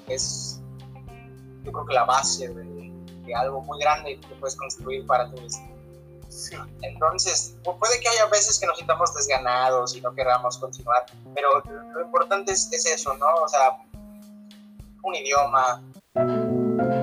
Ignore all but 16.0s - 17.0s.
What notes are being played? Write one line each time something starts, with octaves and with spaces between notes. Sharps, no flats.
B2 E5
A3
B2
A3
C3 F5